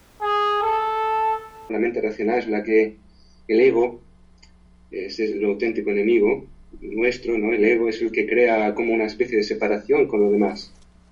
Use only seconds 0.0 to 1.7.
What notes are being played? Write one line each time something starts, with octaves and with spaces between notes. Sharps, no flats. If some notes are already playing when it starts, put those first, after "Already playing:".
G#4
A4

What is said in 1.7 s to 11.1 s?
La mente racional es la que, el ego, es el auténtico enemigo, nuestro, ¿no? El ego es el que crea como una especie de separación con lo demás.